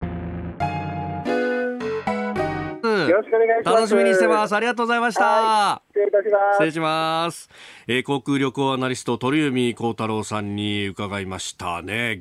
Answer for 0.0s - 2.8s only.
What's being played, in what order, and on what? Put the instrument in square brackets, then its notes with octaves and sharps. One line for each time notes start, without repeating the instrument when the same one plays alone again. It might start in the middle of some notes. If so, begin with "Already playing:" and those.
[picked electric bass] A1 E2 F3
[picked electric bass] F#2 D3 D#3 [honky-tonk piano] F5 G#5
[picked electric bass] B3 [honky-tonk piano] D4 F4 G#4 [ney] B4
[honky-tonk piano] F#1 [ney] A4
[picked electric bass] G#3 [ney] B4 [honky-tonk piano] E5 F#5 B5
[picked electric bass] F#1 D#3 [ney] D#4 [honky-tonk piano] F#4 G4 D#5